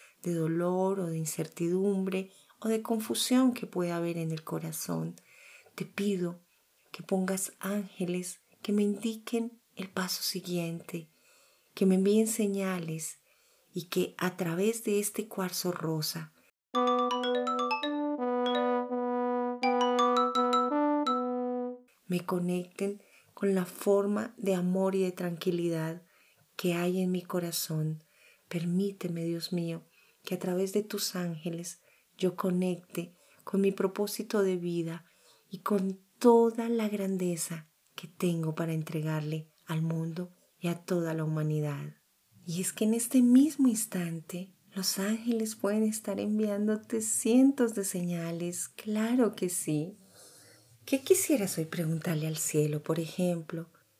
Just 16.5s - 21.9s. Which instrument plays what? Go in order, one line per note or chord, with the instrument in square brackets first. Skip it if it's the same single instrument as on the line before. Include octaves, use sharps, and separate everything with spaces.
[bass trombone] B3 [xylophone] D6
[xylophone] D6
D6
[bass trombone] B3 [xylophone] B5
[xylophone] B4
D5
E6
D6
A5
[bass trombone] D4 [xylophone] D5
[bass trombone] B3
[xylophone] B4
D5
[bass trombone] B3
[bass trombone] B3 [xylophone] G5
[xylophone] B5
D6
E6
[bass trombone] B3 [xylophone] E6
[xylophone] E6
[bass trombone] D4
[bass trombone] B3 [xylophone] E6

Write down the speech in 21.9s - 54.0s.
me conecten con la forma de amor y de tranquilidad que hay en mi corazón. Permíteme, Dios mío, que a través de tus ángeles yo conecte con mi propósito de vida y con toda la grandeza que tengo para entregarle al mundo y a toda la humanidad. Y es que en este mismo instante los ángeles pueden estar enviándote cientos de señales, claro que sí. ¿Qué quisieras hoy preguntarle al cielo, por ejemplo?